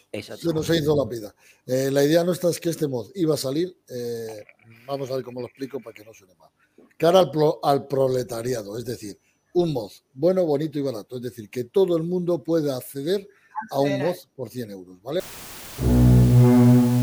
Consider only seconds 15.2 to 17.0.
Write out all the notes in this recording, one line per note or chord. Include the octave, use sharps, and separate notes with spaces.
B1
B2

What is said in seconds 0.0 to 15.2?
se nos ha ido la vida. Eh, la idea nuestra es que este mod iba a salir, eh, vamos a ver cómo lo explico para que no suene mal. Cara al, pro- al proletariado, es decir, un mod bueno, bonito y barato. Es decir, que todo el mundo pueda acceder a un mod por 100 euros, ¿vale?